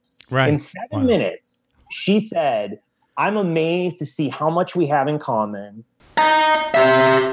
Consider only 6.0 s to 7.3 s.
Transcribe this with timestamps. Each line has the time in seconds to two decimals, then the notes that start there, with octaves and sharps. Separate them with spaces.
6.18 D#5 A#5
6.75 G4 E5